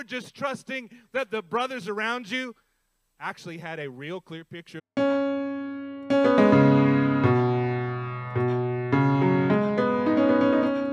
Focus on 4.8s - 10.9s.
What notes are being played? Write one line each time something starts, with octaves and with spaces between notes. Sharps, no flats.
C#4
C#4
B3
G#3
C#3
B2
B2
C#3
F#3
G#3
B3
D#4
C#4
B3
C#4
D#4
C#4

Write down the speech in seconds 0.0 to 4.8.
just trusting that the brothers around you actually had a real clear picture